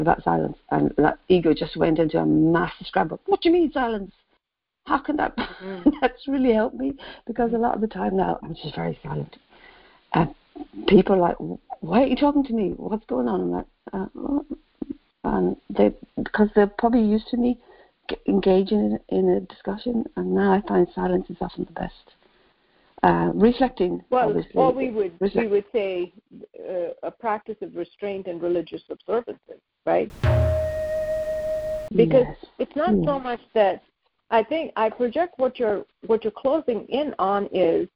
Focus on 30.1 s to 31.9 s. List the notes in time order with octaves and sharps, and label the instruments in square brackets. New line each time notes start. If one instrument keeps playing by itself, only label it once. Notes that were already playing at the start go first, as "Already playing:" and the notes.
[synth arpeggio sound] E2 A#2 [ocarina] D#5